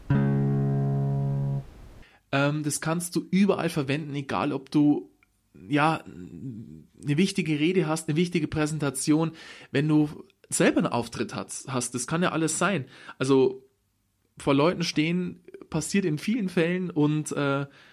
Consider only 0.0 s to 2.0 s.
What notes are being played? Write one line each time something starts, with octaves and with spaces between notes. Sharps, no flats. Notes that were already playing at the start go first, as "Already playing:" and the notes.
C#3 G#3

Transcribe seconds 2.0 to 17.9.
ähm, das kannst du überall verwenden, egal ob du ja eine wichtige Rede hast, eine wichtige Präsentation, wenn du selber einen Auftritt hast, hast, das kann ja alles sein. Also vor Leuten stehen passiert in vielen Fällen und äh,